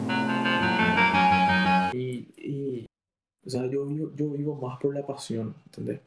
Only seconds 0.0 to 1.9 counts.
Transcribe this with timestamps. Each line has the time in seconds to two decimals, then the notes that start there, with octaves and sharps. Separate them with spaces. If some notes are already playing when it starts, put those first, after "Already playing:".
Already playing: A2 C3
0.09 F#3
0.27 F3
0.45 F3
0.61 F#2 A#2 F#3
0.78 F2 A2 A3
0.96 F#2 A#3
1.13 F#2 C#4
1.31 F#2 C#4
1.49 F#2 D#4
1.66 F#2 C#4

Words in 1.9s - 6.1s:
Y, y, o sea, yo, vivo- yo vivo más por la pasión, ¿entendés?